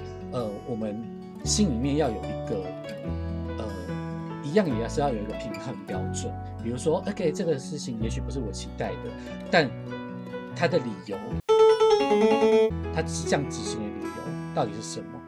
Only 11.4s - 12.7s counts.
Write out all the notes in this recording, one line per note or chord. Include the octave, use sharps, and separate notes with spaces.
A4
A4
B4
A4
G#4
C#4
G#3
A3
C#4
A3
A3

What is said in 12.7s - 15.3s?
它这样执行的理由到底是什么？